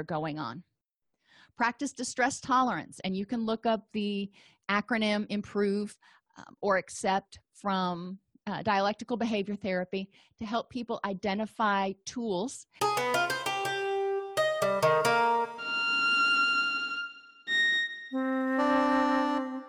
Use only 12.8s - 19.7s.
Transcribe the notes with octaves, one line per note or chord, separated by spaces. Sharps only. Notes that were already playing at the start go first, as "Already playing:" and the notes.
G#4
B3
F4
C5
G4
G4
D#5
G3
D#3
A#3
F6
A#6
C4
D4 D5